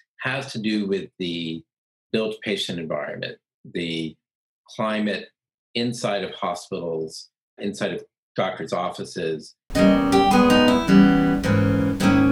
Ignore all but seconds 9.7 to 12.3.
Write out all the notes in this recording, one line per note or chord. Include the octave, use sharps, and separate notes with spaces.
E2 C#3 G3 A#3 D#5
G4
A#2 G#3 B3 G#4
D#4
E4
C#3 E3 G3 B3
G#2 E3 A#3 C#4
G#2 D#3 A#3 C#4 E4